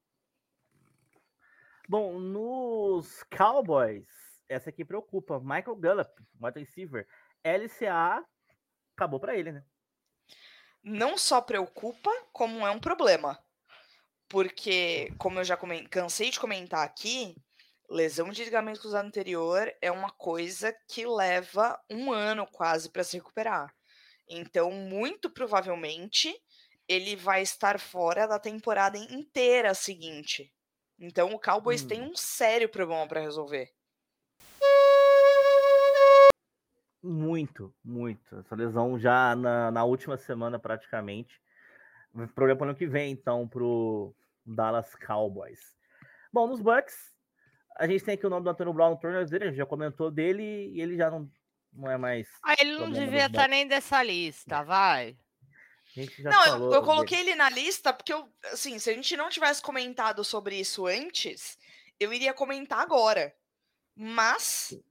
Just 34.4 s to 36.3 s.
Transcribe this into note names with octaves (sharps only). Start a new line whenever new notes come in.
C#5
D5
C#5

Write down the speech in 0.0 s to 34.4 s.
Bom, nos Cowboys, essa aqui preocupa. Michael Gallup, wide receiver, LCA, acabou para ele, né? Não só preocupa, como é um problema. Porque, como eu já cansei de comentar aqui, lesão de ligamento cruzado anterior é uma coisa que leva um ano quase para se recuperar. Então, muito provavelmente, ele vai estar fora da temporada inteira seguinte. Então, o Cowboys hum. tem um sério problema para resolver.